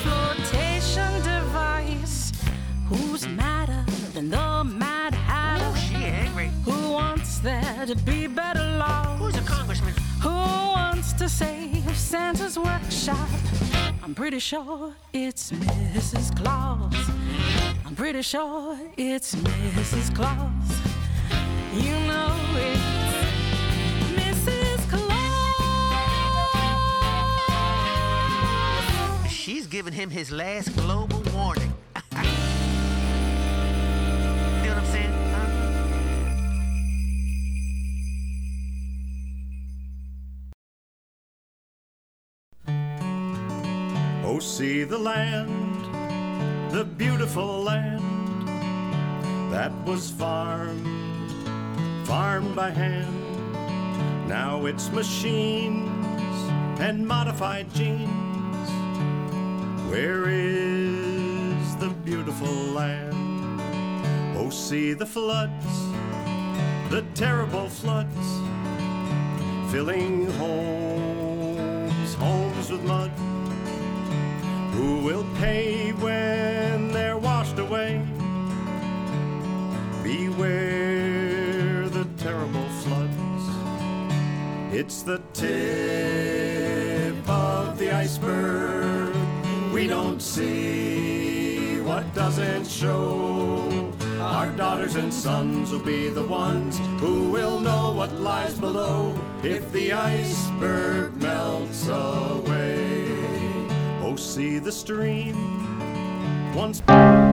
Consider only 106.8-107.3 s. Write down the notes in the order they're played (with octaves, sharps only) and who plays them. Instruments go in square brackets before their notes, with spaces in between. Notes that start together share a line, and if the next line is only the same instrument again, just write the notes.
[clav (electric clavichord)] C#3 G#3 C#4 G4